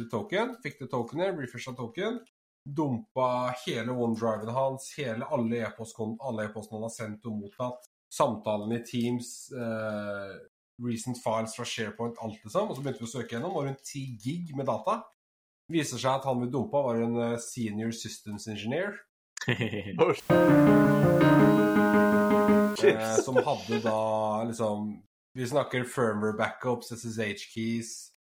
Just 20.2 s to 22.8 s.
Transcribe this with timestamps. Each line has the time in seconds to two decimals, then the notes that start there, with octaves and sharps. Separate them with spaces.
20.30 F3 D#4
20.48 D3 D4
20.67 G#3
20.84 D3
21.03 F3
21.21 D3 D#4
21.39 G#3
21.57 G#3
21.76 G#3
21.93 G#3
22.12 G#3
22.30 G#3
22.48 G#3